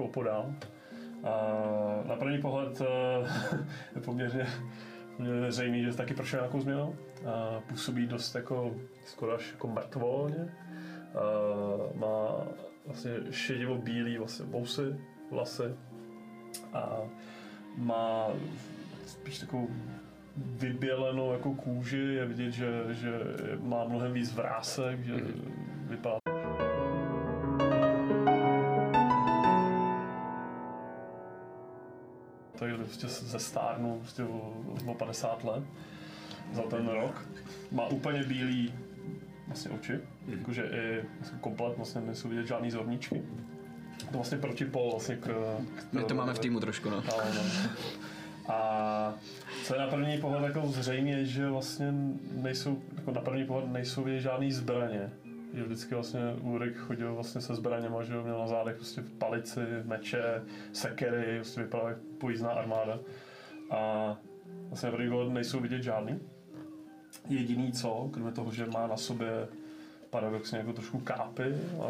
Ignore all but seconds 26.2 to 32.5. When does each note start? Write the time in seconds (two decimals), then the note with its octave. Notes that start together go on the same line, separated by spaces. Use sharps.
26.26 E3 B4
26.43 D#2
26.60 D#2 C#5
26.77 C#3
26.93 E3
27.10 D#2
27.26 D#2
27.43 C#3
27.60 D#4 C#5
27.71 D#5
27.76 C#3
27.82 D#5
27.93 C#3
28.10 G#3
28.27 D#4 F#5
28.43 C#3
28.60 C#3
28.77 G#3
28.94 B3 A5
29.10 B2 B5
29.27 E4 A5
29.44 F#3 A5